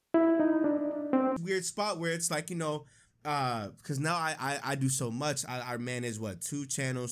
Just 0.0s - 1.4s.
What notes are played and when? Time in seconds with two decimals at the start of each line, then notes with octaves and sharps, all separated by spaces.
0.14 E4
0.40 D#4
0.64 D4
1.13 C4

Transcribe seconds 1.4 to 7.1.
weird spot where it's like, you know, uh, because now I, I I do so much. I, I manage what two channels,